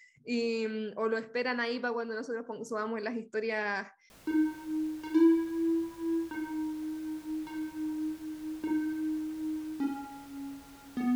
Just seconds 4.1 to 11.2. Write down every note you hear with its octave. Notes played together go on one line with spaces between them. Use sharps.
D#4
D#4
E4
D#4
D#4
D#4
C#4
B3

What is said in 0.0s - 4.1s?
Y, mm, o lo esperan ahí para cuando nosotros subamos las historias